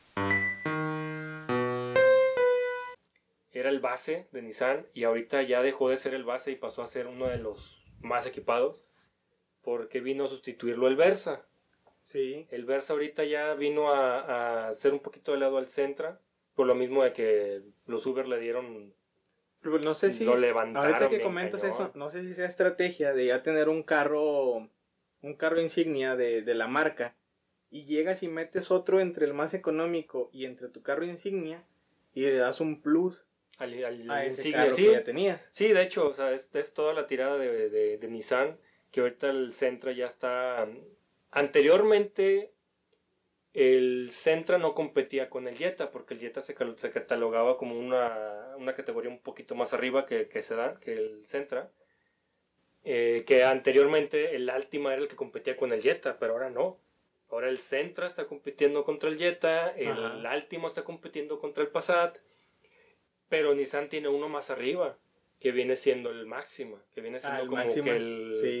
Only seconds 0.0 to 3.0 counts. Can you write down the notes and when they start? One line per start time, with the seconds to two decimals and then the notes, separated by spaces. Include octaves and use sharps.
0.17 G2
0.31 B6
0.65 D#3
1.49 B2
1.96 C5
2.37 B4